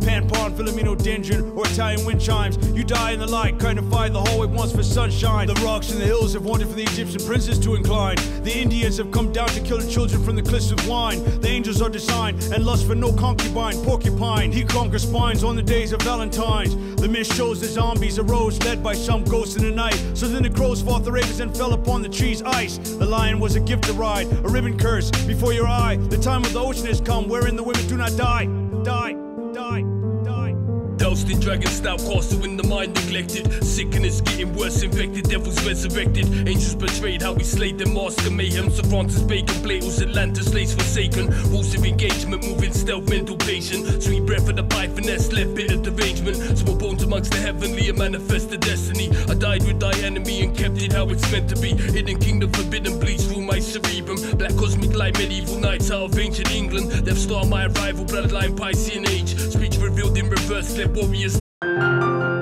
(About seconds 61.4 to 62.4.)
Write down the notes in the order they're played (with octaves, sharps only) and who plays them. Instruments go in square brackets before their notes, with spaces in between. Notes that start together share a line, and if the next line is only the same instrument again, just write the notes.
[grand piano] F3 G6
C3 F6
C3
C4 D6
F3 F6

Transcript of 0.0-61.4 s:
Pan Pon, Filomeno Dendron, or Italian wind chimes. You die in the light, kind of fire the hallway once for sunshine. The rocks and the hills have wanted for the Egyptian princes to incline. The Indians have come down to kill the children from the cliffs of wine. The angels are designed and lust for no concubine. Porcupine, he conquers spines on the days of Valentine's. The mist shows the zombies arose, led by some ghosts in the night. So then the crows fought the ravens and fell upon the tree's ice. The lion was a gift to ride, a ribbon curse before your eye. The time of the ocean has come, wherein the women do not die, die. Doused in dragon stout, cast to win the mind neglected. Sickness getting worse, infected, devils resurrected. Angels betrayed, how we slayed them, master mayhem. Sir Francis Bacon, Plato's Atlantis, slaves forsaken. Rules of engagement, moving stealth, mental patient. Sweet breath of the pythoness, left bit of derangement. Small bones amongst the heavenly, and manifest the destiny. I died with thy enemy and kept it how it's meant to be. Hidden kingdom, forbidden bleeds through my cerebrum. Black cosmic light, medieval nights out of ancient England. Death Star, my arrival, bloodline, Piscean age. In reverse, led warriors